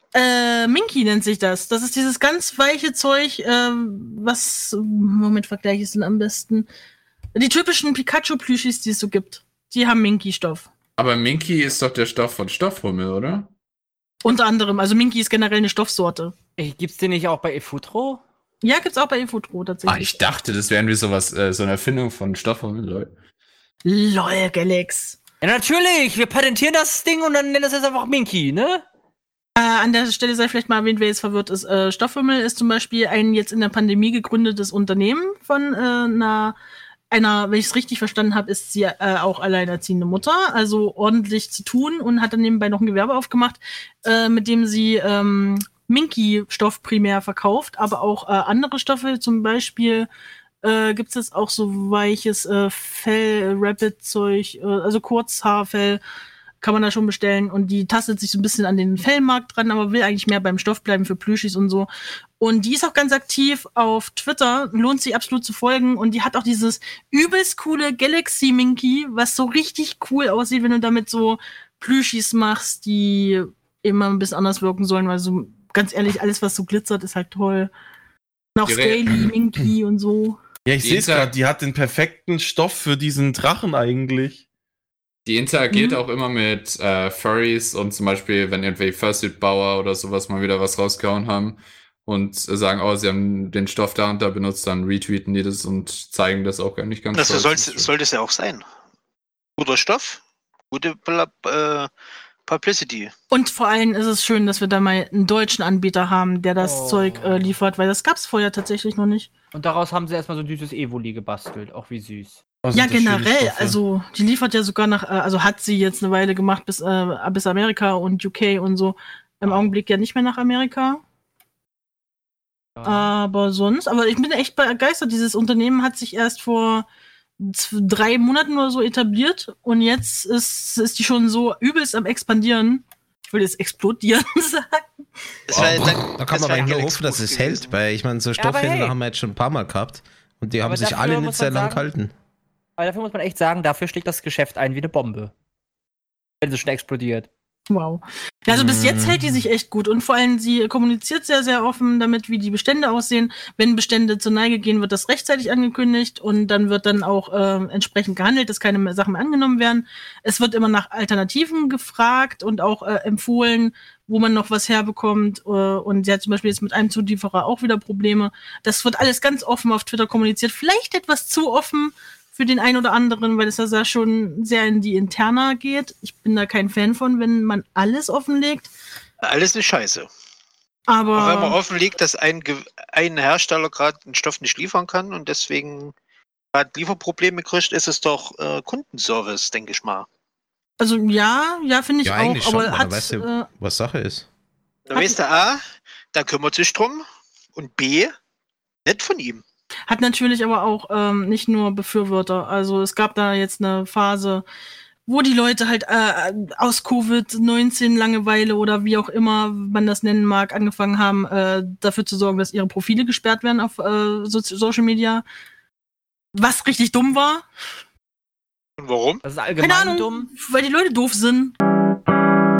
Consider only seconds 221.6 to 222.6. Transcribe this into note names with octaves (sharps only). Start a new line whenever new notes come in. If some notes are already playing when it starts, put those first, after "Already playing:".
Already playing: E3 G3 C#4
E3 G3 C#4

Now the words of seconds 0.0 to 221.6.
Äh, Minky nennt sich das. Das ist dieses ganz weiche Zeug, ähm, was, Moment, vergleiche ich es denn am besten? Die typischen Pikachu-Plüschis, die es so gibt. Die haben Minky-Stoff. Aber Minky ist doch der Stoff von Stoffhummel, oder? Unter anderem. Also Minky ist generell eine Stoffsorte. Ey, Gibt's den nicht auch bei eFutro? Ja, gibt's auch bei Infotro Ah, tatsächlich. ich dachte, das wären wie sowas, äh, so eine Erfindung von Stoffhummel, Leute. LOL, Galax. Ja, natürlich. Wir patentieren das Ding und dann nennen das jetzt einfach Minky, ne? Äh, an der Stelle sei vielleicht mal erwähnt, wer jetzt verwirrt ist. Äh, Stoffhimmel ist zum Beispiel ein jetzt in der Pandemie gegründetes Unternehmen von äh, einer, einer, wenn ich es richtig verstanden habe, ist sie äh, auch alleinerziehende Mutter, also ordentlich zu tun und hat dann nebenbei noch ein Gewerbe aufgemacht, äh, mit dem sie ähm, Minky-Stoff primär verkauft, aber auch äh, andere Stoffe, zum Beispiel äh, gibt es auch so weiches äh, Fell, Rapid-Zeug, äh, also Kurzhaarfell kann man da schon bestellen und die tastet sich so ein bisschen an den Fellmarkt dran, aber will eigentlich mehr beim Stoff bleiben für Plüschis und so. Und die ist auch ganz aktiv auf Twitter, lohnt sich absolut zu folgen und die hat auch dieses übelst coole Galaxy Minky, was so richtig cool aussieht, wenn du damit so Plüschis machst, die immer ein bisschen anders wirken sollen, weil so ganz ehrlich, alles was so glitzert ist halt toll. Und auch Scaly Minky und so. Ja, ich sehe es gerade, die hat den perfekten Stoff für diesen Drachen eigentlich. Die interagiert Mhm. auch immer mit äh, Furries und zum Beispiel, wenn irgendwelche Fursuit-Bauer oder sowas mal wieder was rausgehauen haben und sagen, oh, sie haben den Stoff da und da benutzt, dann retweeten die das und zeigen das auch gar nicht ganz Das stolz. soll, sollte es ja auch sein. Guter Stoff, gute äh, Publicity. Und vor allem ist es schön, dass wir da mal einen deutschen Anbieter haben, der das Oh. Zeug äh, liefert, weil das gab's vorher tatsächlich noch nicht. Und daraus haben sie erstmal so ein süßes Evoli gebastelt. Auch wie süß. Was ja, das generell. Also, die liefert ja sogar nach, äh, also hat sie jetzt eine Weile gemacht bis, äh, bis Amerika und UK und so. Im Augenblick ja nicht mehr nach Amerika. Ja. Aber sonst, aber ich bin echt begeistert. Dieses Unternehmen hat sich erst vor drei Monaten oder so etabliert und jetzt ist, ist die schon so übelst am expandieren. Ich will jetzt explodieren sagen. Das wär- da kann man aber nur hoffen, dass es gewesen. hält, weil ich meine, so Ja, Stoffhändler hey. haben wir jetzt schon ein paar Mal gehabt und die haben Aber sich dafür alle nicht sehr lang gehalten. Aber dafür muss man echt sagen, dafür schlägt das Geschäft ein wie eine Bombe. Wenn sie schon explodiert. Wow. Ja, also bis jetzt hält die sich echt gut und vor allem sie kommuniziert sehr, sehr offen damit, wie die Bestände aussehen. Wenn Bestände zur Neige gehen, wird das rechtzeitig angekündigt und dann wird dann auch äh, entsprechend gehandelt, dass keine mehr Sachen mehr angenommen werden. Es wird immer nach Alternativen gefragt und auch äh, empfohlen, wo man noch was herbekommt. Äh, und sie hat zum Beispiel jetzt mit einem Zulieferer auch wieder Probleme. Das wird alles ganz offen auf Twitter kommuniziert. Vielleicht etwas zu offen, für den einen oder anderen, weil es ja sehr schon sehr in die Interna geht. Ich bin da kein Fan von, wenn man alles offenlegt. Alles ist scheiße. Aber Aber wenn man offenlegt, dass ein, Ge- ein Hersteller gerade den Stoff nicht liefern kann und deswegen gerade Lieferprobleme kriegt, ist es doch äh, Kundenservice, denke ich mal. also ja, ja, finde ich Ja, auch. schon, aber hat, weißt du- äh, Was Sache ist. Da weißt du A, da kümmert sich drum und B, nicht von ihm. Hat natürlich aber auch ähm, nicht nur Befürworter. Also es gab da jetzt eine Phase, wo die Leute halt äh, aus Covid-19 Langeweile oder wie auch immer man das nennen mag, angefangen haben, äh, dafür zu sorgen, dass ihre Profile gesperrt werden auf äh, so Social Media. Was richtig dumm war. Und warum? Das ist Keine allgemein Ahnung, dumm. weil die Leute doof sind.